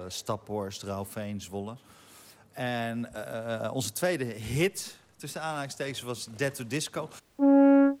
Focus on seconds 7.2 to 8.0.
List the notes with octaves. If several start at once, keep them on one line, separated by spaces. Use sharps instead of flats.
C#4